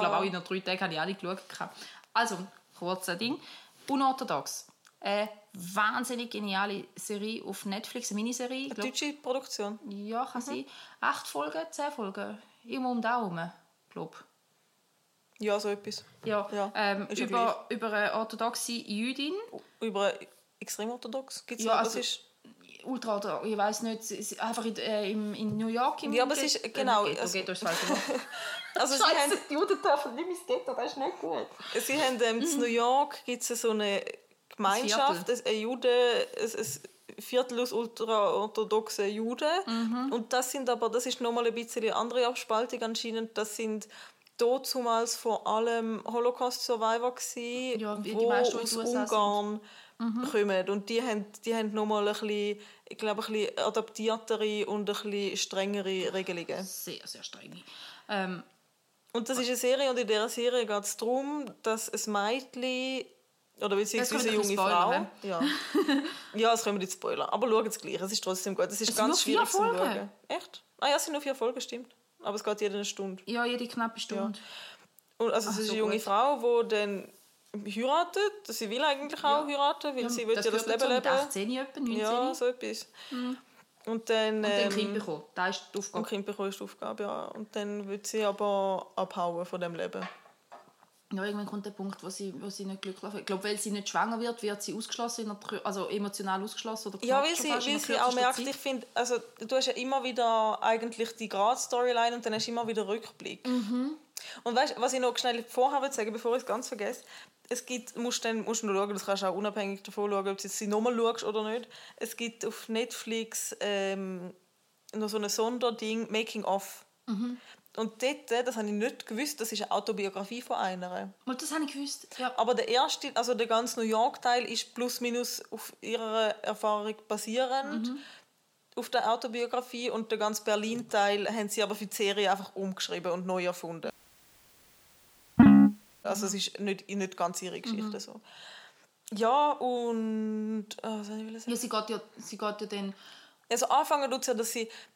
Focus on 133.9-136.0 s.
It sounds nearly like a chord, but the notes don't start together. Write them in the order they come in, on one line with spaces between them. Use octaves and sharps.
A#3 C#4 G#3